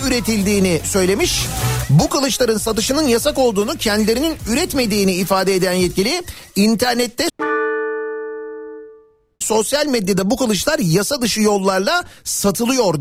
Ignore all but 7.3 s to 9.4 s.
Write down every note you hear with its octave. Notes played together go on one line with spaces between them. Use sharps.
D#4 A4 A5 D6 F#6 A6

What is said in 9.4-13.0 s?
sosyal medyada bu kılıçlar yasa dışı yollarla satılıyor